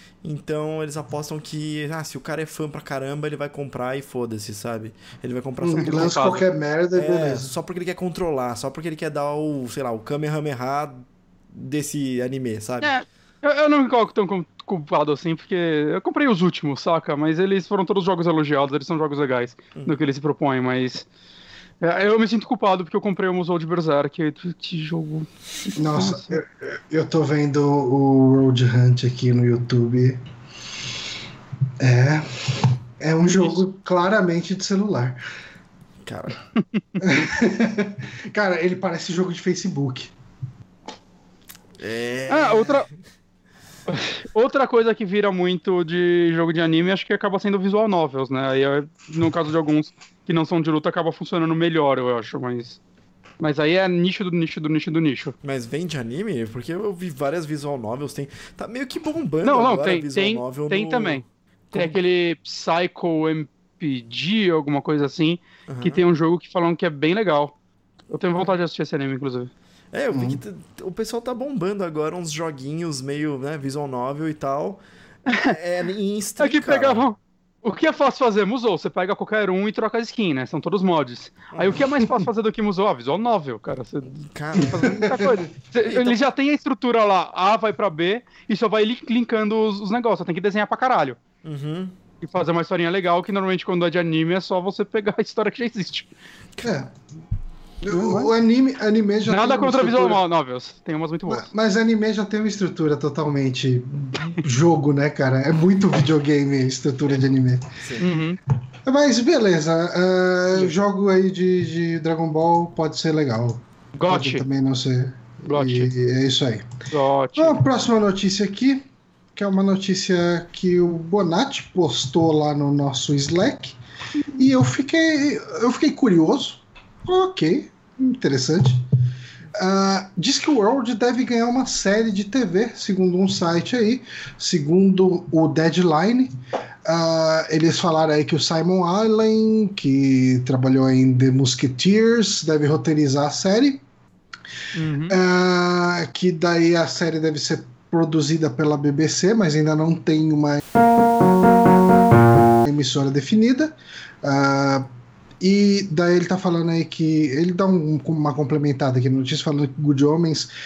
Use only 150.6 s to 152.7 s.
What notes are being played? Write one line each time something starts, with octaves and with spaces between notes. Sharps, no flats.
A#3
A#3
F#3
A#3
F#3
A#3
A#2
A#2